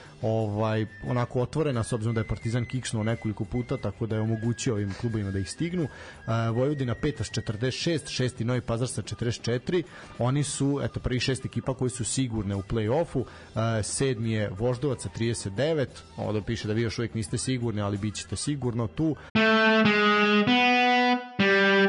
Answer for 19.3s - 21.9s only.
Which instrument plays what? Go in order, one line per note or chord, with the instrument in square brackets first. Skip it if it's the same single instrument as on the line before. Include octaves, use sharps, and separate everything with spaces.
[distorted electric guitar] A3
G#3
B3
G3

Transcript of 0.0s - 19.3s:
ovaj onako otvorena s obzirom da je Partizan kiksnuo nekoliko puta, tako da je omogućio ovim klubovima da ih stignu. E, Vojvodina peta s 46, šesti Novi Pazar sa 44. Oni su eto prvi šest ekipa koji su sigurne u plej-ofu. E, sedmi je Voždovac sa 39. Ovde piše da vi još uvijek niste sigurni, ali bit ćete sigurno tu.